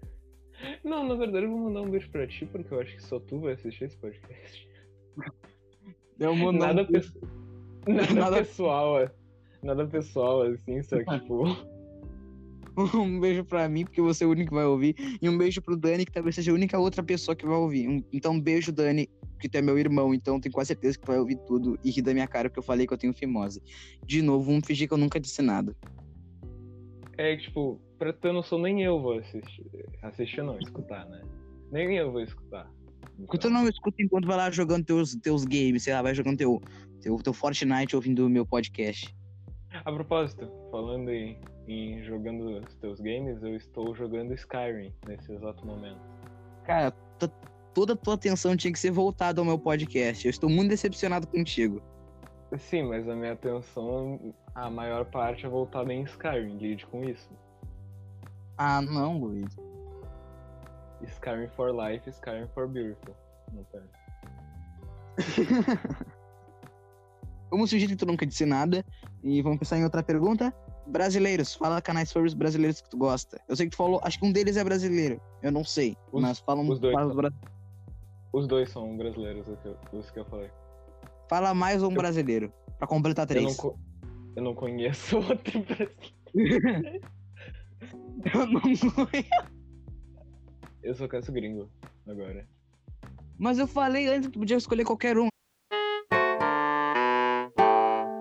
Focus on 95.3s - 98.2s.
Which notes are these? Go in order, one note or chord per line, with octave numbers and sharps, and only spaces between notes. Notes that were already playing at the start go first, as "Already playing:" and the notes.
G#4
A3 F#4 C5
D3 A#4
B2
A2 A3 G4